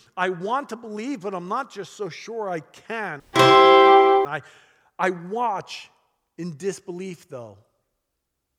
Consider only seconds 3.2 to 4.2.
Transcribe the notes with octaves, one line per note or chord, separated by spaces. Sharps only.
E4 G4 C5 C6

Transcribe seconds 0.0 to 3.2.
I want to believe, but I'm not just so sure I can.